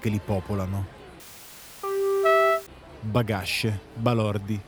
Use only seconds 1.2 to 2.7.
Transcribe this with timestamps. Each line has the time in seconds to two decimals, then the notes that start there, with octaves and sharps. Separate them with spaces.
1.83 G4
2.24 E5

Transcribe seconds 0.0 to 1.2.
che li popolano.